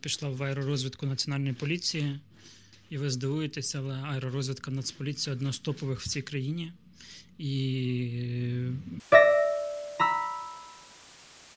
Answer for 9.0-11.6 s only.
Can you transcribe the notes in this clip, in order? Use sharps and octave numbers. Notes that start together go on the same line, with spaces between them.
D5 E5 E6 A#6
A#5 B5 E6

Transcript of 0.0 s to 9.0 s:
пішла в аеророзвідку Національної поліції. І ви здивуєтеся, але аеророзвідка Нацполіції одна з топових в цій країні. І